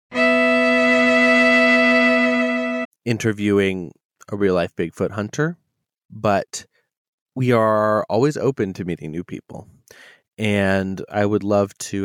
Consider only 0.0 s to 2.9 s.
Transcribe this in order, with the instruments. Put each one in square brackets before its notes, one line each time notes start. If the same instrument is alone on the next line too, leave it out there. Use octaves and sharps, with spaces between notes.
[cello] B3 E5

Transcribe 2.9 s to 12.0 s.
interviewing a real life Bigfoot hunter, but we are always open to meeting new people. And I would love to